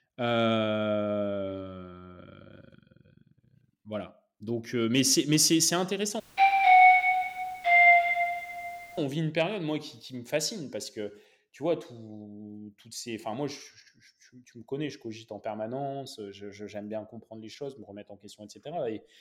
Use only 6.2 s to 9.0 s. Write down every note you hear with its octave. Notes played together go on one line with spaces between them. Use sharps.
G5
F#5
F5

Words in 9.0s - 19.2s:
On vit une période, moi, qui, me fascine parce que, tu vois, tout, toutes ces. Enfin, moi, tu me connais, je cogite en permanence, j'aime bien comprendre les choses, me remettre en question, etc.